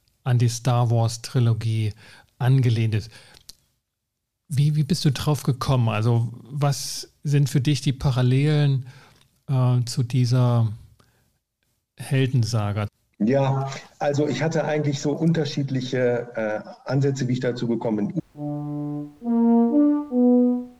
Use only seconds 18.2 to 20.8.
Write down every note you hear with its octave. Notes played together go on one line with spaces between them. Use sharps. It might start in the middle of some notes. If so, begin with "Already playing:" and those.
D3
A#3
D4
B3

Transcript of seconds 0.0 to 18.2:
an die Star Wars Trilogie angelehnt ist. Wie, wie bist du drauf gekommen? Also, was sind für dich die Parallelen äh, zu dieser Heldensaga? Ja, also ich hatte eigentlich so unterschiedliche äh, Ansätze, wie ich dazu gekommen bin.